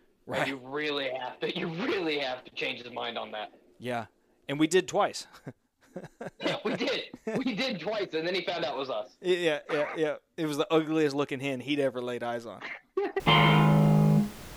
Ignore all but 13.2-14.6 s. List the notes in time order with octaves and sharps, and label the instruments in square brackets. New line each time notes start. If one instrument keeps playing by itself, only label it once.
[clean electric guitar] D#3 G#3 F5 A#5 C6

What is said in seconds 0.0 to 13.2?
Right. And you really have to. You really have to change his mind on that. Yeah, and we did twice. yeah, we did. We did twice, and then he found out it was us. Yeah, yeah, yeah. It was the ugliest looking hen he'd ever laid eyes on.